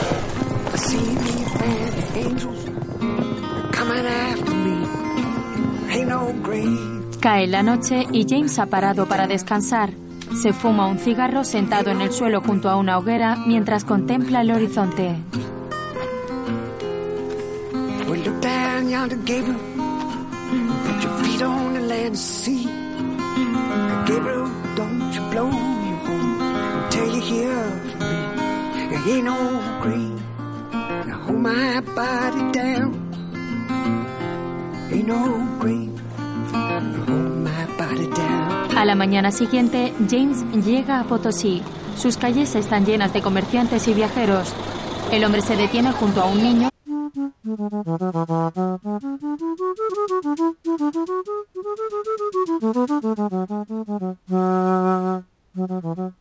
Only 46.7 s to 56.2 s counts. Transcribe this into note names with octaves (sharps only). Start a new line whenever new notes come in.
D4
C#4
A3
G#3
G#3
E3
F#3
E3
E3
F#3
G#3
C#4
D4
E4
F#4
A4
F#4
G#4
F#4
D4
E4
E4
D4
E4
F#4
G#4
F#4
G#4
A4
G#4
A4
G#4
F#4
E4
A3
B3
D4
A3
G#3
F#3
G#3
A3
G#3
F#3
F#3
F#3
F#3
E3
F#3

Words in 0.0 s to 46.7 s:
I see these bad angels coming after me. Ain't no grave. Cae la noche y James ha parado para descansar. Se fuma un cigarro sentado en el suelo junto a una hoguera mientras contempla el horizonte. A la mañana siguiente, James llega a Potosí. Sus calles están llenas de comerciantes y viajeros. El hombre se detiene junto a un niño